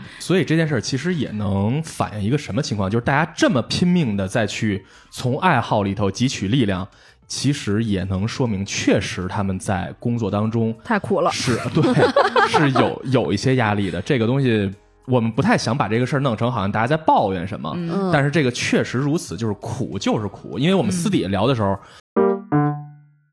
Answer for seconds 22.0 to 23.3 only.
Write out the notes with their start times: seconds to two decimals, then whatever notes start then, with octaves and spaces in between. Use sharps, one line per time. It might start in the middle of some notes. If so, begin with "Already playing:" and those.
22.16 G3 A#3
22.52 D3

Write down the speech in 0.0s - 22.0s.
嗯所以这件事儿其实也能反映一个什么情况，就是大家这么拼命的再去从爱好里头汲取力量，其实也能说明，确实他们在工作当中太苦了，是对是有有一些压力的。这个东西我们不太想把这个事儿弄成好像大家在抱怨什么，嗯但是这个确实如此，就是苦就是苦。因为我们私底下聊的时候，